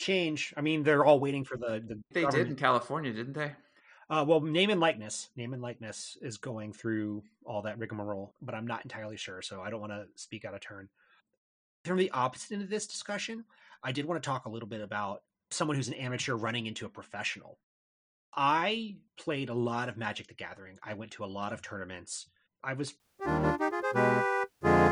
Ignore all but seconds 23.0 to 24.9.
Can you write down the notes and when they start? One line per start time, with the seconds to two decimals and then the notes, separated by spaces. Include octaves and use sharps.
23.20 G4
23.25 D#2 D#3 G3 D4 F4
23.43 D4 F4
23.60 D#4 G4
23.72 F4 G#4
23.83 G#4 C5
23.94 B2 G#3 G4 B4
24.63 F2 D3 G#3 F4 G#4